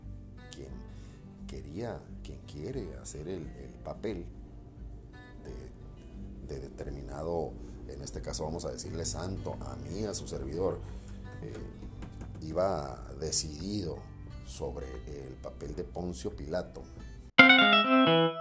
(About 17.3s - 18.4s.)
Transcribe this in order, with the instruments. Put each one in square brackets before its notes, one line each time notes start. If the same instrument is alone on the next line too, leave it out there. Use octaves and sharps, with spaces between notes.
[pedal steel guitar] C4 F5
F#5
G#3 F5
E5
C4
E3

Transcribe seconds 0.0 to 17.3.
Quien quería, quien quiere hacer el, papel de, determinado, en este caso vamos a decirle santo, a mí, a su servidor, eh, iba decidido sobre el papel de Poncio Pilato.